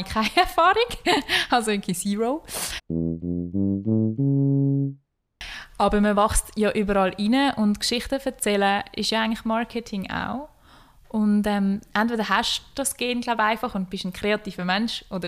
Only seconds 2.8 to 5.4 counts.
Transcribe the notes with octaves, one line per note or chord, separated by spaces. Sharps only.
E2
F2
G2
A2
C#3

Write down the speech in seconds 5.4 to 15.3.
Aber man wächst ja überall rein und Geschichten erzählen ist ja eigentlich Marketing auch. Und ähm, entweder hast du das Gen, glaube einfach und bist ein kreativer Mensch oder